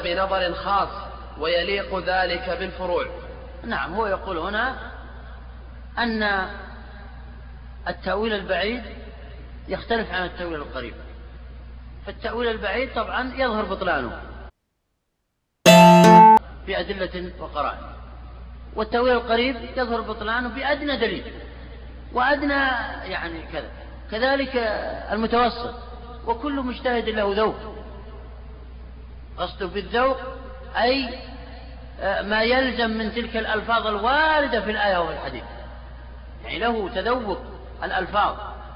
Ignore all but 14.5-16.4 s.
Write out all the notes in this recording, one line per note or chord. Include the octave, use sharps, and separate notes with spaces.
F3 E5 A5
A3